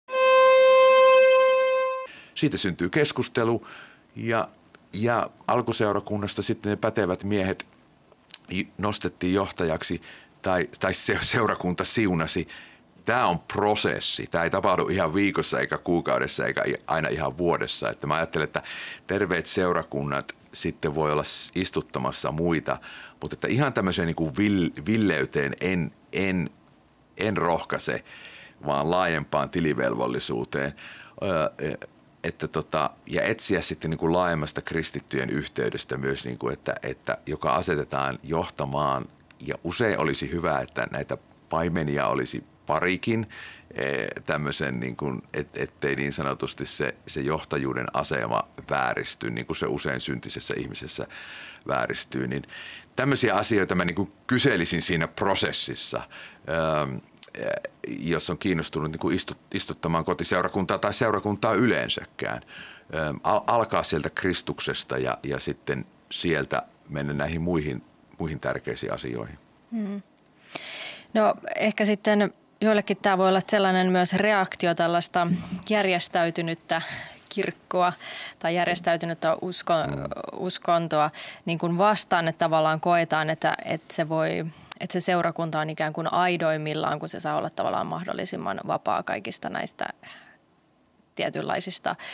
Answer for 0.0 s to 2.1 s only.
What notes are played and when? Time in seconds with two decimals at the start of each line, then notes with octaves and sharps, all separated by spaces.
0.11 C5